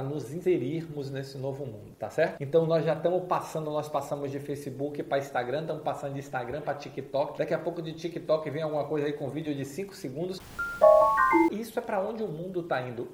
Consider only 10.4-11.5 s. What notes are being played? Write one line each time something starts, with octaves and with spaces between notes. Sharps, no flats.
F6
C#5 D#5 E5 G#5 C#6
A5 C#6
C6 D6 F#6 G6 A#6
E4 F4 A5 A#5 C7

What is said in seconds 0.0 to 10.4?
nos inserirmos nesse novo mundo, tá certo? Então nós já estamos passando, nós passamos de Facebook para Instagram, estamos passando de Instagram para TikTok, daqui a pouco de TikTok TikTok vem alguma coisa aí com vídeo de 5 segundos.